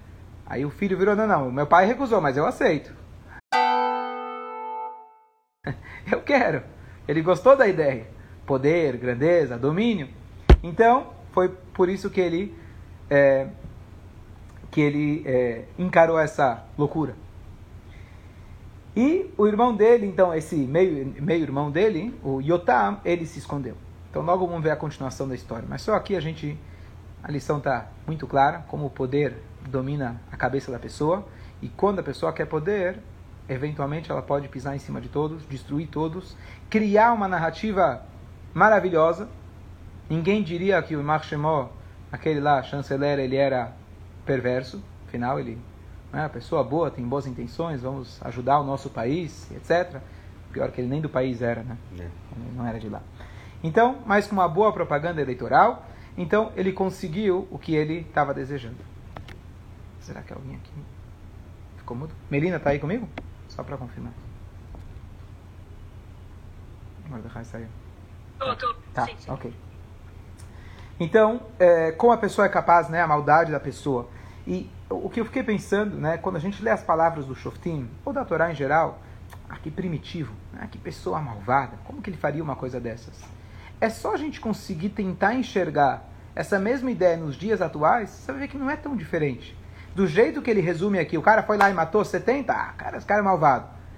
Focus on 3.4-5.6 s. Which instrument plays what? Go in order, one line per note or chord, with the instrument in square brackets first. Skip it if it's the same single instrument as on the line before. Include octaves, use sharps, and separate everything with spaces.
[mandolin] B3 A4 G5